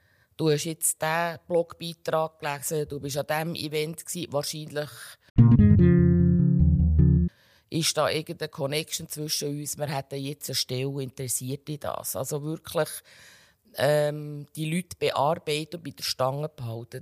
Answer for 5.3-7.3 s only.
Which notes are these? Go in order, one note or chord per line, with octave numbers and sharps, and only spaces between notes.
A#2 C#3 A#3
A#3
F2 G#2 G#3
D#3
C#3 F3
F2
C#3
C#3
D#2
D#2
C#3 F3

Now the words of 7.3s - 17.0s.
ist da irgendeine Connection zwischen uns, wir hätten jetzt eine Stelle, interessiert in das. Also wirklich, ähm, die Leute bearbeiten und bei der Stange behalten.